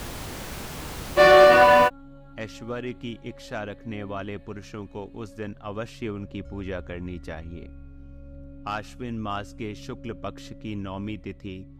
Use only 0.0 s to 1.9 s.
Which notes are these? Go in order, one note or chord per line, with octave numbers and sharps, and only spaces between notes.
F#4 D5
B3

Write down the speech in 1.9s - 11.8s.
ऐश्वर्य की इच्छा रखने वाले पुरुषों को उस दिन अवश्य उनकी पूजा करनी चाहिए। आश्विन मास के शुक्ल पक्ष की नौमी तिथि